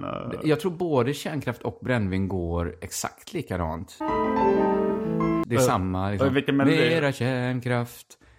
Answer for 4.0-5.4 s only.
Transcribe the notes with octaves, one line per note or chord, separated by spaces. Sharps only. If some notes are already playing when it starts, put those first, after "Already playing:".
Already playing: D#4 A5
A3 B5
C4 B5
G3 A5
G5
D#4 A5
A3
A3
E3
E4 C6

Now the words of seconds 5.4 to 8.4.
Det är samma, liksom. och vilken melodi? Mera kärnkraft.